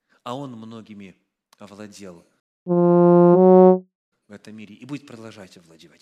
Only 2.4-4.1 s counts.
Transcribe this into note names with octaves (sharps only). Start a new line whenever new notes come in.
F3
F#3